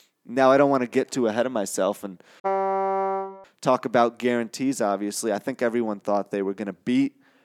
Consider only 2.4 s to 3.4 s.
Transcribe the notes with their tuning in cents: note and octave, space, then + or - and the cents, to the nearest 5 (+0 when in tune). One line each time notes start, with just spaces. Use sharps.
G3 -25